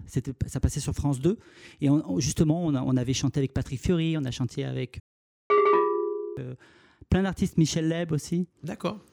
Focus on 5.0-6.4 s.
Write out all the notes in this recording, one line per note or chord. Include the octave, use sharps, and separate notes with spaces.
G#4
G4
G#4
F4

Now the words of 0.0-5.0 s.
C'était, ça passait sur France 2. Et on- justement, on, a- on avait chanté avec Patrick Fiori, on a chanté avec